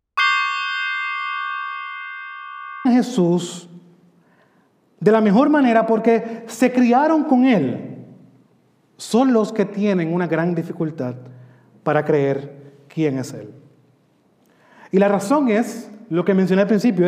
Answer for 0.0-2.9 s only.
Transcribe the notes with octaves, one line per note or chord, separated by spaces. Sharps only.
C#6 D6 F#6 G6 C7 G7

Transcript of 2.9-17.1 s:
a Jesús de la mejor manera porque se criaron con Él, son los que tienen una gran dificultad para creer quién es Él. Y la razón es, lo que mencioné al principio,